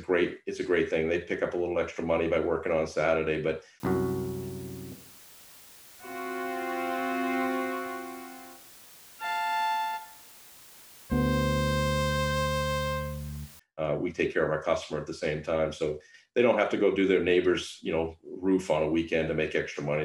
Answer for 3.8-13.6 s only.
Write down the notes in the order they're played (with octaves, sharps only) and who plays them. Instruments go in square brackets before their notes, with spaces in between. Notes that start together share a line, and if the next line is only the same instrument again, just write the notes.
[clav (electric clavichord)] C2 F#2 F#4
[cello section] C4 F4 F#4
[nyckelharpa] F5 A5
[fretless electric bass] D2 B3 [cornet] C5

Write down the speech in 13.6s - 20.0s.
uh, we take care of our customer at the same time. So they don't have to go do their neighbor's, you know, roof on a weekend to make extra money.